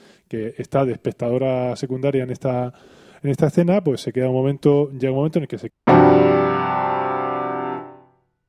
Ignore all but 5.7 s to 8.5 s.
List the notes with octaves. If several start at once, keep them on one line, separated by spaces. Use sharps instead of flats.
G2 C3 F3 G3 F#4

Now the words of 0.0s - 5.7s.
que está de espectadora secundaria en esta, en esta escena, pues se queda un momento, llega un momento en el que se